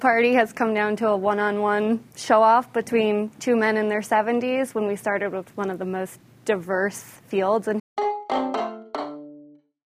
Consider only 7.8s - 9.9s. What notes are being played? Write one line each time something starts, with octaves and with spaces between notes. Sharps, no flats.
G#4
F#3 C4 D4
A3 F4
D3